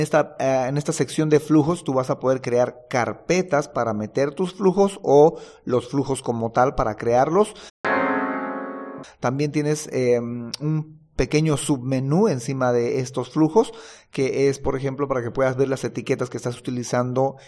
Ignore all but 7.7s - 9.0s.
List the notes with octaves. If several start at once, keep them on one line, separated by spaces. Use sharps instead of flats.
F#3 G#3 A3 C4 C#4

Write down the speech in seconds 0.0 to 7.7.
esta, eh, en esta sección de flujos tú vas a poder crear carpetas para meter tus flujos o los flujos como tal para crearlos.